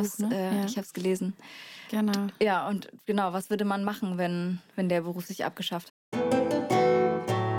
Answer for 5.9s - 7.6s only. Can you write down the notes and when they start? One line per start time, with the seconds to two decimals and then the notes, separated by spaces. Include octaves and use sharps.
6.13 F#2 E3 A3 B3
6.31 C4
6.51 D4
6.70 F#2 E3 A3 F#4
7.28 A2 F#3 A3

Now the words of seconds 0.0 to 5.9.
habe es ne? äh, ja. ich gelesen. Genau. Ja, und genau, was würde man machen, wenn, wenn der Beruf sich abgeschafft